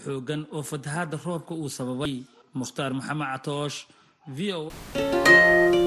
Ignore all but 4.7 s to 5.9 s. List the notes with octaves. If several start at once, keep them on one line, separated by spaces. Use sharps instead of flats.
C#4 A4
F4 G4
F3 F4 D#5 C6
D5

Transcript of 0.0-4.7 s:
xooggan oo fatahaadda roobka uu sababay. Mukhtaar maxamed catoosh v o